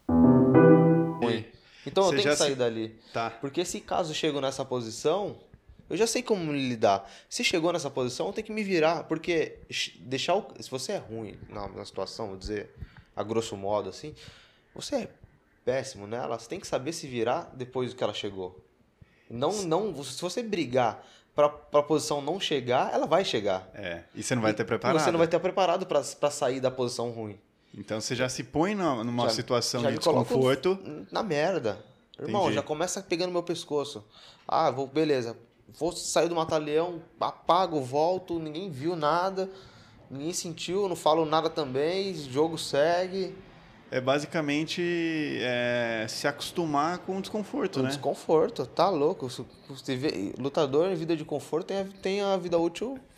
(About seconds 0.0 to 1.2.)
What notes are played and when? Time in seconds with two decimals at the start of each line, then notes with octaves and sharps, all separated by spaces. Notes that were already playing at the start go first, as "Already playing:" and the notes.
0.09 E2
0.24 C3
0.39 C3
0.54 E3 G4 B4
0.70 E3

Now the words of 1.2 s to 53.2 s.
ruim. Então eu Você tenho já que sair se- dali. Tá. Porque se caso eu chego nessa posição, eu já sei como lidar. Se chegou nessa posição, eu tenho que me virar. Porque deixar o. Se você é ruim na, na situação, vou dizer, a grosso modo, assim, você é péssimo nela, você tem que saber se virar depois do que ela chegou. Não, não, se você brigar pra, pra posição não chegar, ela vai chegar. É. E você não vai ter preparado. Você não vai estar preparado pra sair da posição ruim. Então você já se põe na- numa Já- situação já de desconforto. Na merda. Irmão, Entendi. já começa pegando meu pescoço. Ah, vou, beleza. Vou sair do mata-leão, apago, volto, ninguém viu nada, ninguém sentiu, não falo nada também, jogo segue. É basicamente é, se acostumar com o desconforto, Um né? desconforto, tá louco. Lutador em vida de conforto tem a, tem a vida útil